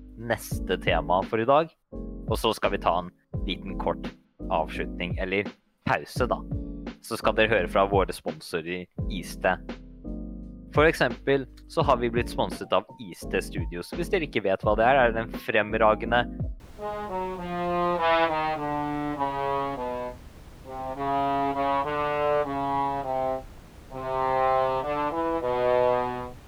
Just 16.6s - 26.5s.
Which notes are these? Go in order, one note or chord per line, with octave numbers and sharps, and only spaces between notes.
G#3
F#3
F3
E3
D#3
D3
C#3
B2
C3
C#3
C#3
D3
C#3
C3
C3
D3
E3
B2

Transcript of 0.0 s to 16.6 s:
neste tema for i dag. Og så skal vi ta en liten kort avslutning, eller pause, da. så skal dere høre fra våre sponsorer Iste. For eksempel så har vi blitt sponset av Iste Studios. Hvis dere ikke vet hva det er, er det en fremragende